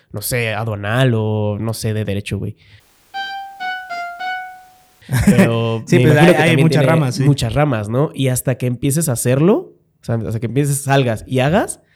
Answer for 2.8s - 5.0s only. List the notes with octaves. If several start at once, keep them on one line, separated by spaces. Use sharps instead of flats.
G5
F#5
F5
F#5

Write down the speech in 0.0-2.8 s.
no sé, aduanal o no sé de derecho, güey.